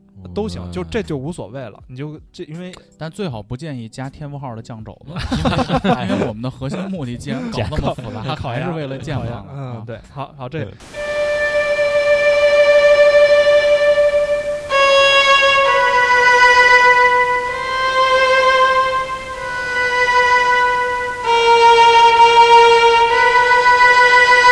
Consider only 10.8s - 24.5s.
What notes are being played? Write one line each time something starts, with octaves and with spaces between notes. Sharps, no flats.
D5
C#5
B4
C5
B4
A#4
A#4
B4